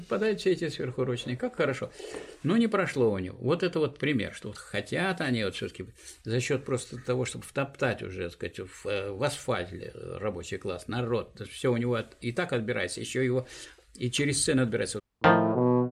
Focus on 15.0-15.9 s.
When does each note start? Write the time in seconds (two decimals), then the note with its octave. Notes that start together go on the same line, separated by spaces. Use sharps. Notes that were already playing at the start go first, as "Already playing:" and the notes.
15.23 A2 D#3 F3
15.54 B2